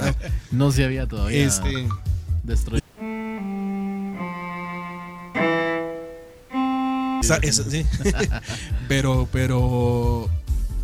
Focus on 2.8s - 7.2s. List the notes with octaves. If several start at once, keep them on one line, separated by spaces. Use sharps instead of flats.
A3
G3
F3
E3
C4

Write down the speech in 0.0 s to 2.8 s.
¿no? No se había todavía Este, destruido.